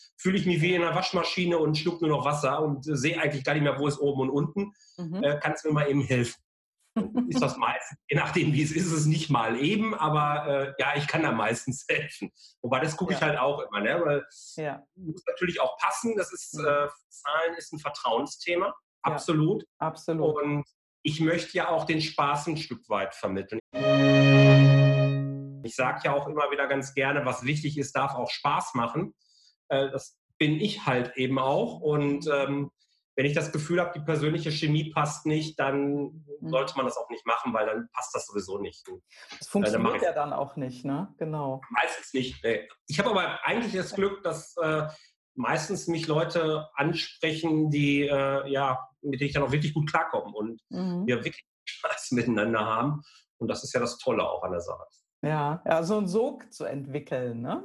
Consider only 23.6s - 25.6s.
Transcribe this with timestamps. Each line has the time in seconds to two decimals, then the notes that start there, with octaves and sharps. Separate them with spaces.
23.79 C#3 D#5